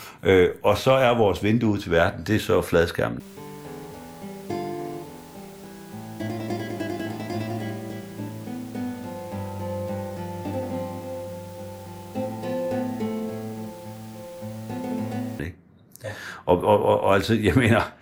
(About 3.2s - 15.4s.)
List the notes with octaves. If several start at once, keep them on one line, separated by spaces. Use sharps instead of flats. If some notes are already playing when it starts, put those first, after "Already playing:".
Already playing: G3
D3
E2
E2
G3
D3 F4
E2
E2
G3
E3
A2
A2 E4
F4
E4
G3 F4
E4
F4
E3 E4
F4
E4
A2
F4
E4
A2 F4
E4
F4
G3 E4
E3 E4
A2 D4
A2 B3
G2 B3
F3
G2
F3
G2
F3
G2 D4
C4
B3
F3 C4
G2
F3
G2
F3
A2 C4
F3 B3
A2 B3
F3 A3
A2
F3
A2
F3
A2
F3 B3
B3
A3
A2
B3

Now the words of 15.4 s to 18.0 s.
Ikke? Ja. Og, og, og, og altså, jeg mener,